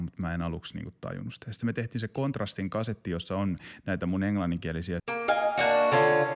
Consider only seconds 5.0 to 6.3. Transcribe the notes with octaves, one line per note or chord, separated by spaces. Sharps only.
A#3
D#5 F5 G#5
A#3 D4 F#4
D3 C#4 F4